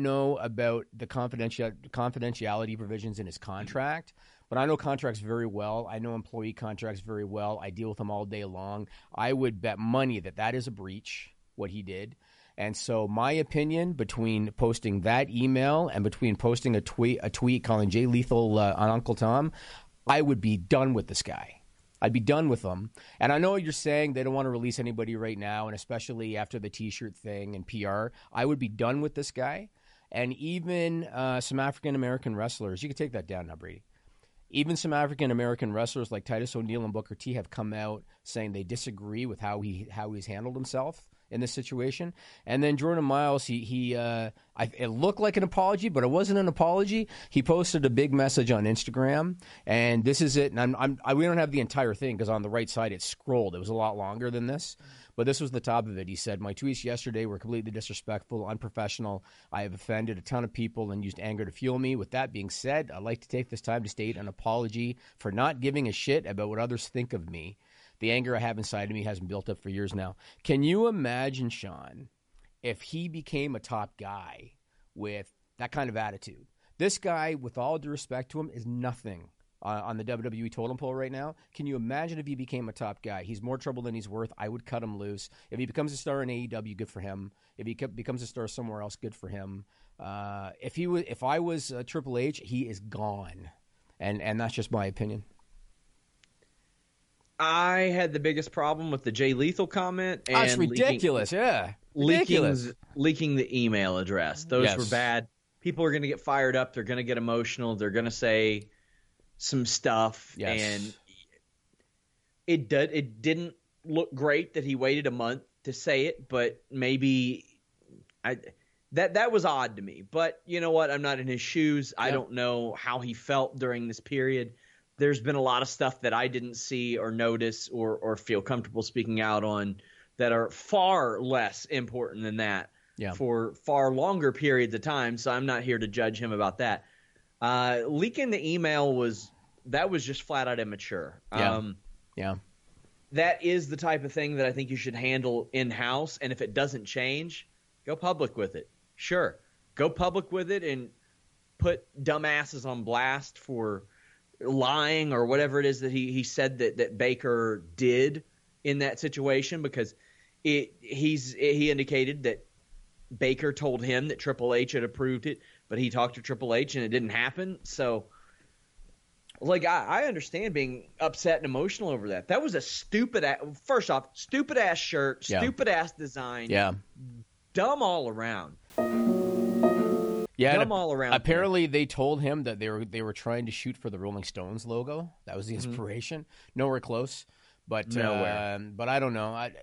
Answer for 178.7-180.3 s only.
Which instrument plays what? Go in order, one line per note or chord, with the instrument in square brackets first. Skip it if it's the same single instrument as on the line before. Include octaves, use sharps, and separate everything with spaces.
[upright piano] A#2 D#5
A#1
F#3
A#2
A#1
F#3
F3 D#5
A3
F3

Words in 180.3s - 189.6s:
Yeah, dumb all around. Apparently, they told him that they were they were trying to shoot for the Rolling Stones logo. That was the inspiration. Nowhere close. But Mm-hmm. Nowhere. um, but I don't know. I,